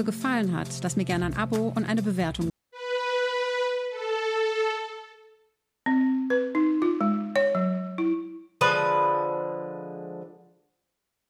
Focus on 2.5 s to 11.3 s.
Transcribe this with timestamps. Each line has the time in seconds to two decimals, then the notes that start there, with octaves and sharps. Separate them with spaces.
2.71 B4
3.90 A4
5.86 C4
6.30 B4
6.55 D#4
6.82 F4
7.01 G#3
7.36 C#5
7.55 F#3
7.98 E4
8.61 D3 F3 G#3 B4